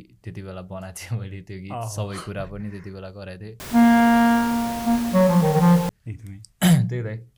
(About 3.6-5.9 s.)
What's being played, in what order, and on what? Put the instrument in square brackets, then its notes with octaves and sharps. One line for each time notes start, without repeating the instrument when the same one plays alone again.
[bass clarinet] A#3
A#3
F#3
F3
D#3
D#3
F3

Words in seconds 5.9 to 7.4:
थिएँ। त्यही दाइ